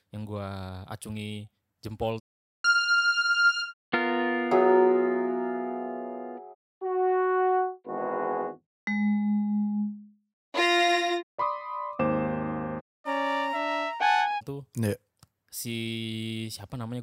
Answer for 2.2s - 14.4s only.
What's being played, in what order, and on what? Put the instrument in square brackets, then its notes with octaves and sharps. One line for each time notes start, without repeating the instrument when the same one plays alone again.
[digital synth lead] F6
[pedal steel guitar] B3 F4 A#4
[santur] F#3 G#4 E5
[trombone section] F#4
G#1 E2 G#3 F#4 B4
[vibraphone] G#3
[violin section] F4 A#6
[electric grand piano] D5 B5 C6 D6 D#6
G#1 D#2 C5 D6 E7
[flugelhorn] C#4 [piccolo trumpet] D5 [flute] A#5
[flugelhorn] D4 [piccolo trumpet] E5
[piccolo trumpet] F#5 [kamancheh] G#5 [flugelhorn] A5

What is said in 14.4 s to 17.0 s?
tuh Iya. si siapa namanya